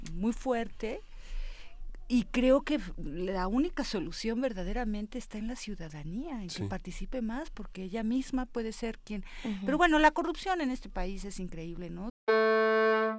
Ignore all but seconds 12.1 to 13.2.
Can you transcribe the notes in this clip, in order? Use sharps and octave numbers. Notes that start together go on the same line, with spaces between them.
A3